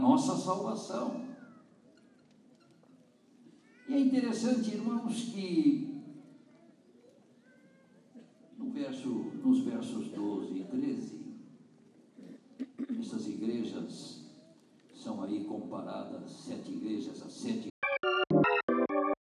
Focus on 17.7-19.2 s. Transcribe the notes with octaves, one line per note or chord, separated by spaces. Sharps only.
C#5 G5 G#5 D6
F#4 D5 F6
D#3 G3 C#4 D4 F4
G#4 B4 F5 A#5 E6
B3 E4 G4 C5 D5
D4 G4 C#5 D5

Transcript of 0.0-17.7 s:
nossa salvação. E é interessante, irmãos, que no verso, nos versos 12 e 13, essas igrejas são aí comparadas, sete igrejas, a sete